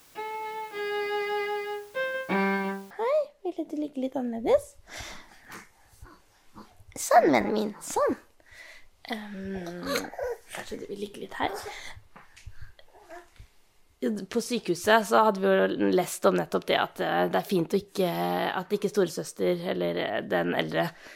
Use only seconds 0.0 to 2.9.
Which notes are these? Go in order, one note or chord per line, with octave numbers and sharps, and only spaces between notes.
A4
G#4
C5
G3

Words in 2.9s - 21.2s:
Hei, ville du ligge litt annerledes? Sånn, vennen min. Sånn. Um, kanskje vi vil litt her? På sykehuset så hadde vi jo lest om nettopp det at eh, det er fint å ikke, at ikke storesøster eller den eldre